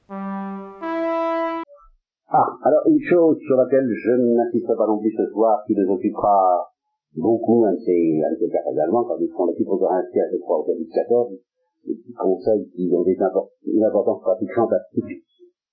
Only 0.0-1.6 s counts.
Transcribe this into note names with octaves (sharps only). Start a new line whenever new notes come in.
G3
E4